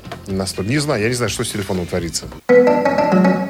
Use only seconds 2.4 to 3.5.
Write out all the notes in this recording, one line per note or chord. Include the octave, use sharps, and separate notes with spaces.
B3
D4
C#4
D4
F#3
C#4